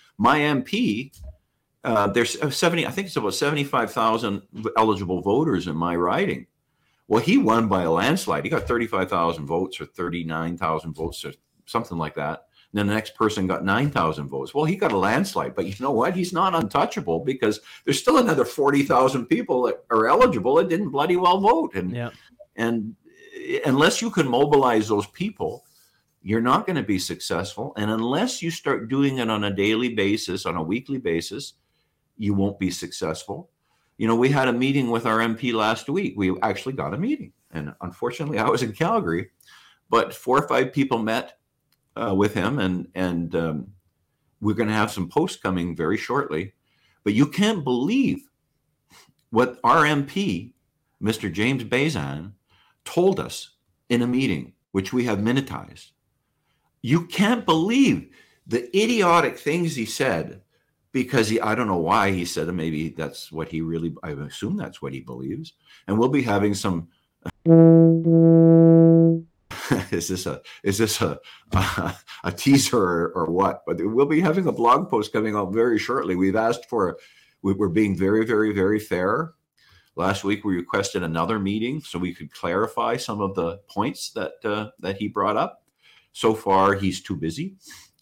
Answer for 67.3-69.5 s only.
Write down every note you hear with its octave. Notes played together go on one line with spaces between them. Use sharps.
E3
E3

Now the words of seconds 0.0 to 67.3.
my MP, uh, there's 70, I think it's about 75,000 eligible voters in my riding. Well, he won by a landslide. He got 35,000 votes or 39,000 votes or something like that. And then the next person got 9,000 votes. Well, he got a landslide, but you know what? He's not untouchable because there's still another 40,000 people that are eligible that didn't bloody well vote. And, yeah. and unless you can mobilize those people, you're not going to be successful. And unless you start doing it on a daily basis, on a weekly basis, you won't be successful. You know, we had a meeting with our MP last week. We actually got a meeting. And unfortunately, I was in Calgary, but four or five people met uh, with him, and and um, we're going to have some posts coming very shortly. But you can't believe what our MP, Mr. James Bezan, told us in a meeting, which we have minutized. You can't believe the idiotic things he said because he, I don't know why he said it. Maybe that's what he really, I assume that's what he believes. And we'll be having some